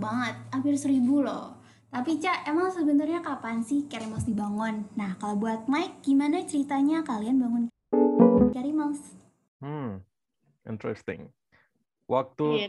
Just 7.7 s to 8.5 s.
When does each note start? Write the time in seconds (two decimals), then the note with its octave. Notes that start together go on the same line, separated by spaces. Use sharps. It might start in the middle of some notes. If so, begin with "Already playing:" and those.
7.93 B3 D4 G#4 A4
8.19 F#3 A#3 C#4 G#4 B4 C#5
8.37 D#2 G#3 B3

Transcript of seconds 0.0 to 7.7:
banget, hampir seribu loh. Tapi Cak, emang sebenarnya kapan sih Carry Mouse dibangun? Nah, kalau buat Mike, gimana ceritanya kalian bangun